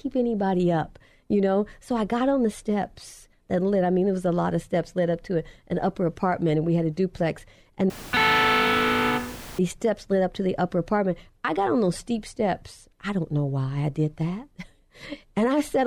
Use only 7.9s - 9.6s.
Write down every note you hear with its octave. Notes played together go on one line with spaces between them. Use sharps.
B3 A4